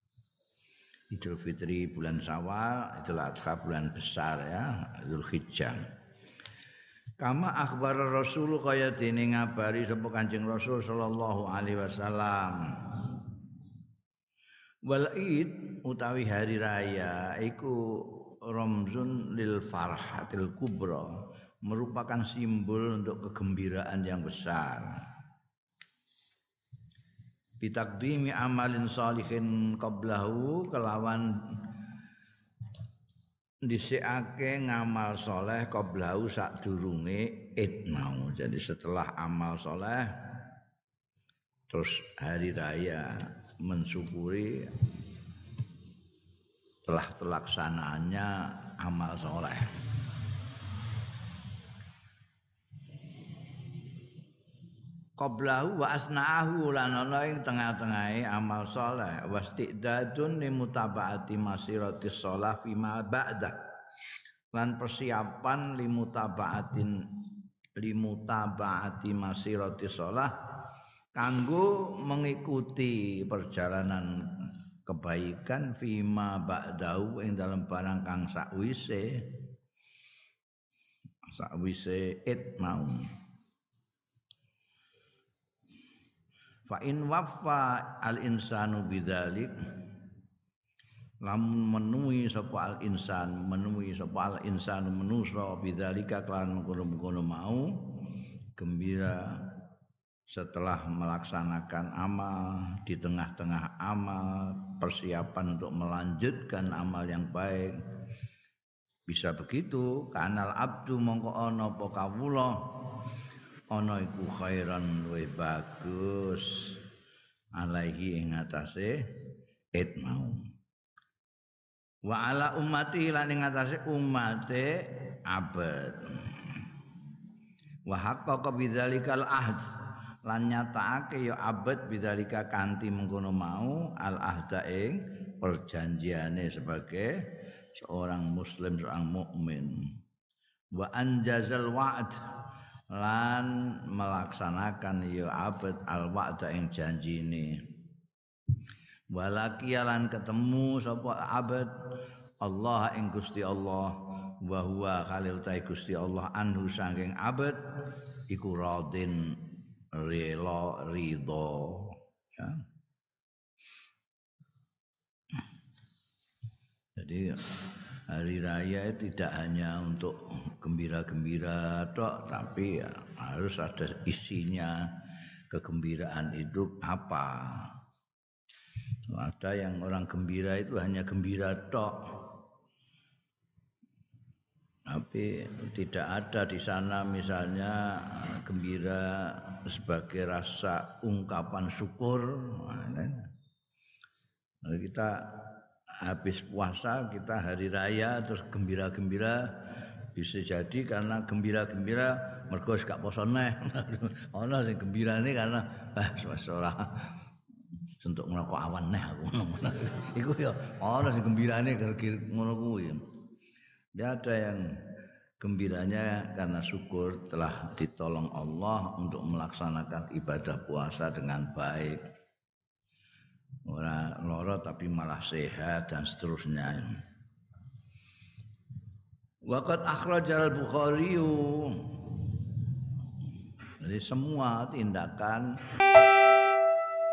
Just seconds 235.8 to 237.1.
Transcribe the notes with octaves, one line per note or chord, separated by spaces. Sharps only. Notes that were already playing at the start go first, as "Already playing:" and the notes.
Already playing: G4
E5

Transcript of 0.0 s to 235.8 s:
Idul Fitri bulan Syawal, Idul Adha bulan besar ya, Idul Hijjah. Kama akhbar Rasul kaya dene ngabari sapa Kanjeng Rasul sallallahu alaihi wasallam wal id utawi hari raya iku ramzun lil farhatil kubra merupakan simbol untuk kegembiraan yang besar. Bitakdimi amalin salihin qablahu kelawan dhisikake ngamal soleh qablahu sak durunge id mau. Jadi setelah amal soleh terus hari raya mensyukuri telah terlaksananya amal soleh. Qablahu wa asna'ahu lan ana ing tengah-tengahe amal soleh wastiqdadun li mutabaati masiratis shalah fi ma ba'da lan persiapan li mutabaatin li mutabaati masiratis kanggo mengikuti perjalanan kebaikan fima ba'dahu ing dalam barang kang sakwise. Sakwise it mau. Fa in waffa al insanu bidzalik lamun menuhi sapa al insan menuhi sapa al insanu menusa bidzalika kelan mengkono-mengkono mau gembira setelah melaksanakan amal di tengah-tengah amal persiapan untuk melanjutkan amal yang baik. Bisa begitu kanal abdu mongko ana apa kawula? Ana iku khairan bagus. Alaihi ing atase it mau. Wa ala ummati lan ing atase ummate abad. Wa haqqaqa bidzalikal ahd lan nyatakake ya abad bidzalika kanthi mengkono mau al ahda ing perjanjiane sebagai seorang muslim seorang mukmin. Wa anjazal wa'd lan melaksanakan ya abad al wa'da ing janjine. Walakialan ketemu sapa abad Allah ing Gusti Allah wa huwa khalil Gusti Allah anhu saking abad iku radin rela ridho ya. Jadi hari raya tidak hanya untuk gembira-gembira tok tapi ya, harus ada isinya kegembiraan hidup apa. Ada yang orang gembira itu hanya gembira tok tapi tidak ada di sana misalnya gembira sebagai rasa ungkapan syukur. Kita habis puasa kita hari raya terus gembira-gembira. Bisa jadi karena gembira-gembira mergo gak poso neh. Ana sing gembirane karena ah ora sentuk ngerokok awan neh aku. Ngono iku ya ana sing gembirane gara-gara ngono kuwi ya ada yang gembiranya karena syukur telah ditolong Allah untuk melaksanakan ibadah puasa dengan baik. Ora loro tapi malah sehat dan seterusnya. Waqat akhrajal Bukhari Jadi semua tindakan